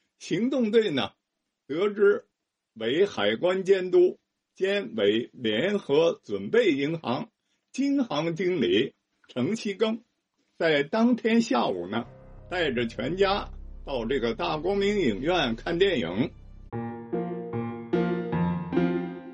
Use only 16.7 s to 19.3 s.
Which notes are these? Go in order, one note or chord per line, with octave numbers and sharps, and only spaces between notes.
A#2
F3 A#3
A#2
F3 A#3
F2
F3 C4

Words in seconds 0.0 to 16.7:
行动队呢得知为海关监督兼为联合准备银行金行经理程其庚，在当天下午呢带着全家。到这个大光明影院看电影，